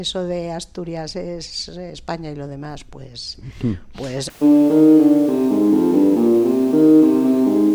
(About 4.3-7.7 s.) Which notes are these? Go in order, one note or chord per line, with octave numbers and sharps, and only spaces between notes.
D3
D#3
D3
C3
G#2
F2
G2
A#2
C3
D#3
C3
C3
G#2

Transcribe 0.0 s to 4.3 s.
eso de Asturias es España y lo demás pues pues